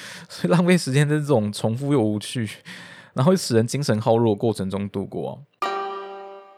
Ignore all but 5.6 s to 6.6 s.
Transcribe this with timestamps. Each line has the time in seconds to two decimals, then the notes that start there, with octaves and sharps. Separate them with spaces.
5.62 G3 G5 D6 A#6